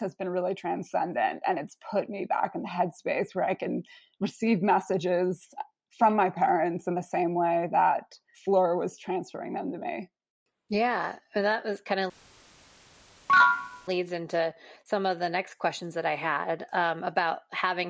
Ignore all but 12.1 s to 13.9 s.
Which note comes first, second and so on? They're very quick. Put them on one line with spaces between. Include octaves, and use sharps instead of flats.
C#6 F#6 F6 B5